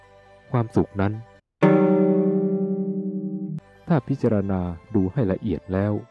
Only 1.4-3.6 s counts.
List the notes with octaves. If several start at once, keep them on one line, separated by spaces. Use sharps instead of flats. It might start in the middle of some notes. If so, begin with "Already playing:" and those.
D#3 F#3 G3